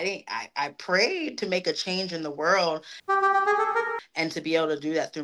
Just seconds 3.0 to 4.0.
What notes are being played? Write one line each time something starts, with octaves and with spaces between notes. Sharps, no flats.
G4
G4
G4
G#4
A4
A#4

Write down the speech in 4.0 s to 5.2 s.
and to be able to do that through